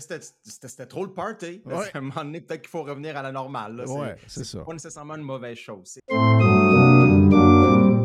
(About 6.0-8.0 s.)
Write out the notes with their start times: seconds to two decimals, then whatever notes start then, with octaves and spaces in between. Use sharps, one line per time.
6.10 A2 A3 C4 C6
6.40 G2 F#3 A3 D#6
6.71 C3 F#3 A#3 D4
7.01 F#2 D3 G3
7.32 F#2 F#3 A#3 D4 D6
7.62 A#2 G3 C4